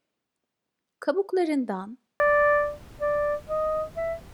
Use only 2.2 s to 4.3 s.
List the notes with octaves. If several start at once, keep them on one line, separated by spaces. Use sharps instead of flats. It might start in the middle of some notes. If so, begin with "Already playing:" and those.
Already playing: D5
D5
D#5
E5